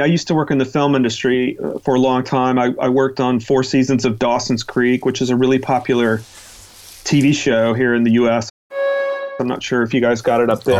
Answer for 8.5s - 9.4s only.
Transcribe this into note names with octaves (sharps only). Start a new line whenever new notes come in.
C#5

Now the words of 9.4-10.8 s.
I'm not sure if you guys got it up there.